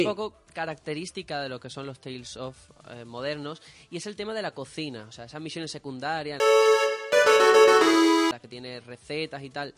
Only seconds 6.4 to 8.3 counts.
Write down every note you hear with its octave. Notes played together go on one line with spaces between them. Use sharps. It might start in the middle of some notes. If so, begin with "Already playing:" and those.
Already playing: A4 C#5
B4 D5
A4 C#5
F#4 A4
A4 C#5
F#4 A4
E4 G#4